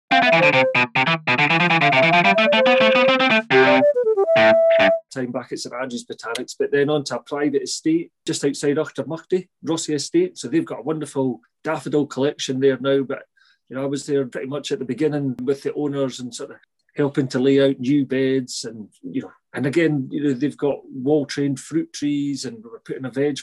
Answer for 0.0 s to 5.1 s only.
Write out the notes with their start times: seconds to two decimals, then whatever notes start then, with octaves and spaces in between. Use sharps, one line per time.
0.11 C4 F5
0.22 B3
0.26 E5
0.33 E3
0.39 D3 C5
0.53 C3 C5
0.75 B2
0.96 C3
1.07 E3
1.28 B2
1.39 D3
1.50 E3
1.60 F3
1.70 E3
1.81 D3 F5
1.93 C3
1.95 E5
2.03 E3
2.10 F3 F5
2.24 G3 F5
2.35 E5
2.38 A3
2.46 D5
2.53 A3
2.56 C5
2.66 B3
2.81 A3
2.95 B3
3.09 C4
3.20 C4
3.31 A3
3.51 C3 G4
3.66 D5
3.80 D5
3.95 B4
4.05 A4
4.16 G4
4.26 E5
4.37 A2
4.80 G2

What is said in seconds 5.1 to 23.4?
time back at St Andrews Botanics, but then on to a private estate just outside Auchtermuchty, Rossie Estate. So they've got a wonderful daffodil collection there now. But you know, I was there pretty much at the beginning with the owners and sort of helping to lay out new beds and you know and again you know they've got wall trained fruit trees and we're putting a veg